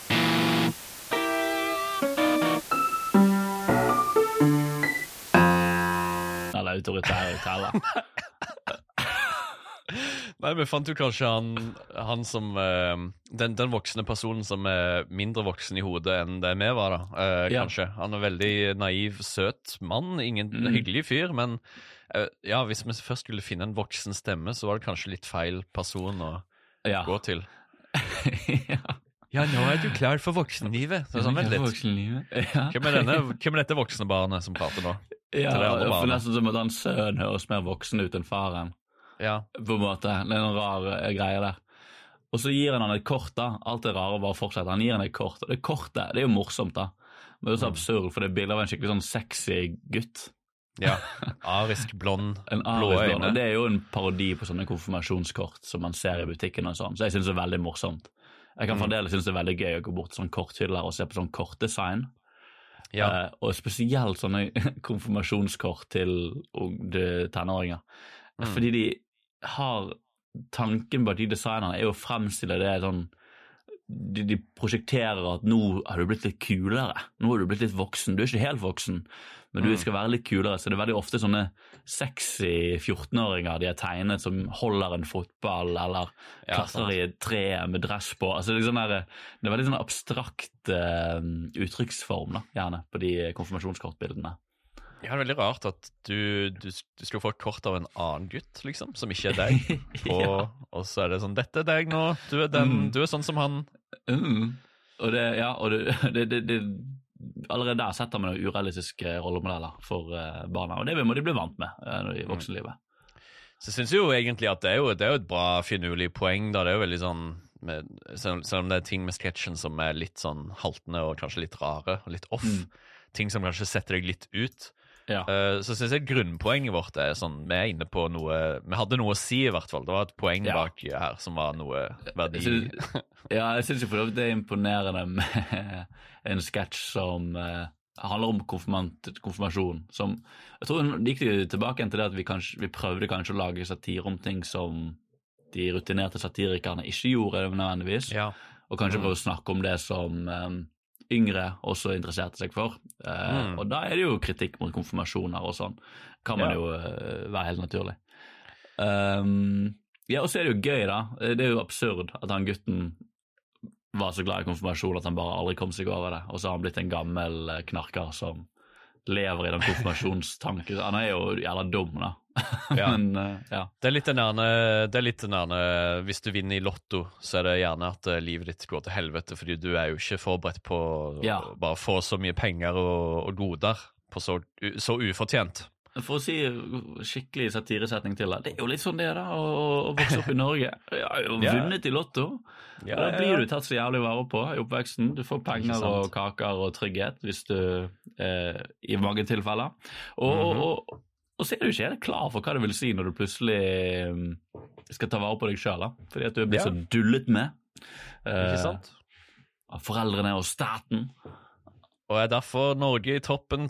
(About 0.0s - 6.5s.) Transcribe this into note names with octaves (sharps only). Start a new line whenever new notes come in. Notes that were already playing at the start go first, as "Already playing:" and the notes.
A#2 E3
E4 G4 A#4 E5
C#4 C#5
B3 D#4 F4 D5
E3 A#3 D#4 F#4
E6
G3
B1
D6
A4
D3
B6
F2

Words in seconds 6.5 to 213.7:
eller autoritær ut heller. Nei, vi fant jo kanskje han, han som uh, den, den voksne personen som er mindre voksen i hodet enn det vi var, da. Uh, Ja. Kanskje. Han er veldig naiv, søt mann. Ingen Mm. hyggelig fyr, men uh, ja, hvis vi først skulle finne en voksen stemme, så var det kanskje litt feil person å Ja. gå til. ja. Ja, nå er du klar for voksenlivet. Så sånn, vent litt. Voksenlivet. Ja. Hvem er, denne, hvem er dette voksne barnet som prater nå? Ja, det er for nesten som at han sønnen høres mer voksen ut enn faren. Ja, På en måte. Det er noen rare greier der. Og så gir han han et kort, da. Alt det rare bare fortsetter. Han gir han et kort, og det kortet det er jo morsomt, da. Men det er så absurd, for det er bilde av en skikkelig sånn sexy gutt. ja. Arisk, blond, blå øyne. Det er jo en parodi på sånne konfirmasjonskort som man ser i butikken og sånn, så jeg syns det er veldig morsomt. Jeg kan Mm. fremdeles synes det er veldig gøy å gå bort til sånn korthyller og se på sånn kortdesign. Ja. Eh, og spesielt sånne konfirmasjonskort til tenåringer. Mm. Fordi de har Tanken bak de designerne er jo å fremstille det sånn de, de prosjekterer at nå har du blitt litt kulere. Nå har du blitt litt voksen. Du er ikke helt voksen, men du Mm. skal være litt kulere. Så det er veldig ofte sånne sexy 14-åringer de har tegnet som holder en fotball eller Ja, i et tre med dress på. Altså det, er sånn der, det er veldig sånn abstrakt uh, uttrykksform, da, gjerne, på de konfirmasjonskortbildene. Ja, det er veldig rart at du, du, du få et kort av en annen gutt, liksom, som ikke er deg. Og, Ja. og så er det sånn 'Dette er deg nå. Du er den. Mm. Du er sånn som han.' Mm. Og det, ja, og det, det, det, Allerede der setter man urealistiske rollemodeller for eh, barna, og det må de bli vant med uh, i voksenlivet. Så jeg syns jo egentlig at det er jo, det er jo et bra, finurlig poeng, da. Det er jo veldig sånn med, selv om det er ting med sketsjen som er litt sånn haltende og kanskje litt rare og litt off, Mm. ting som kanskje setter deg litt ut, Ja. eh, så syns jeg grunnpoenget vårt er sånn Vi er inne på noe Vi hadde noe å si, i hvert fall. Det var et poeng Ja. bak her som var noe verdi. Jeg synes- Ja, jeg syns for øvrig det er imponerende med en sketsj som eh, handler om konfirmasjon. Som, jeg tror hun gikk tilbake til det at vi, kanskje, vi prøvde kanskje å lage satire om ting som de rutinerte satirikerne ikke gjorde nødvendigvis. Ja. Og kanskje Mm. prøve å snakke om det som eh, yngre også interesserte seg for. Eh, Mm. Og da er det jo kritikk mot konfirmasjoner og sånn. Kan man Ja. jo eh, være helt naturlig. Um, ja, og så er det jo gøy, da. Det er jo absurd at han gutten var så glad i konfirmasjon at han bare aldri kom seg over det. Og så har han blitt en gammel eh, knarker som lever i den konfirmasjonstanken. Han er jo jævla dum, da. Ja. Men uh, ja. Det er litt den der, er Hvis du vinner i Lotto, så er det gjerne at eh, livet ditt går til helvete, fordi du er jo ikke forberedt på å Ja. bare få så mye penger og, og goder på så, så ufortjent. for å si skikkelig satiresetning til det, det er jo litt sånn det da, å, å vokse opp i Norge. Ja. vunnet i Lotto. Ja, da blir du tatt så jævlig vare på i oppveksten. Du får penger og kaker og trygghet hvis du eh, I mange tilfeller. Og, Mhm. og, og så er du ikke helt klar for hva det vil si når du plutselig eh, skal ta vare på deg sjøl, fordi at du er blitt Ja. så dullet med eh, Ikke sant? av foreldrene og staten. Og er derfor Norge i toppen